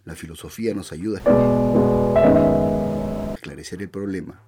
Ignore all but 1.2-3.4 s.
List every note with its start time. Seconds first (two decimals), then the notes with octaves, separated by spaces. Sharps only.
1.26 B2 G#3 B3 D5
1.74 B2 G#3 B3
2.16 E5
2.23 F#2 D#3 G#3 B3 D#5
2.34 E5